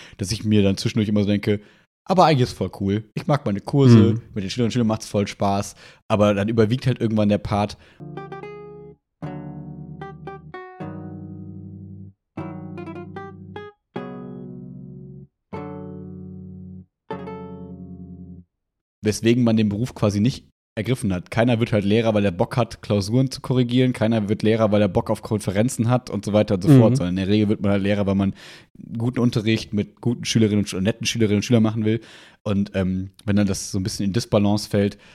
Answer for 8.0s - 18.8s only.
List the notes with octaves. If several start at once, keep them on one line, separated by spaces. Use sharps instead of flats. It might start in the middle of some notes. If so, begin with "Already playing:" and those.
Already playing: D2 D3 F3
G4
G4
G#4
D#2 D3 F#3
G4
G4
F#4
G2 D#3 F#3
G2 D#3 F#3 E4
F4
E4
F4
G4
G#4
C#2 B2 F#3 G#4
F#2 D3 F#3 A4
F2 C#3 F#3 A4
G#4
A4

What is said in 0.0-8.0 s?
dass ich mir dann zwischendurch immer so denke, aber eigentlich ist es voll cool. Ich mag meine Kurse, Mhm. mit den Schülerinnen und Schülern macht es voll Spaß, aber dann überwiegt halt irgendwann der Part,